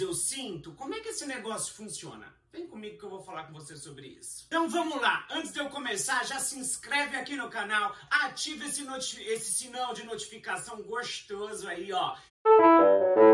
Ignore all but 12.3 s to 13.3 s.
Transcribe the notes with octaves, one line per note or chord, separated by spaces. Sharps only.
A4
E4
G2
F#3
A2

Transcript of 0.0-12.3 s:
eu sinto? Como é que esse negócio funciona? Vem comigo que eu vou falar com você sobre isso. Então vamos lá, antes de eu começar, já se inscreve aqui no canal, ativa esse, esse sinal de notificação gostoso aí, ó.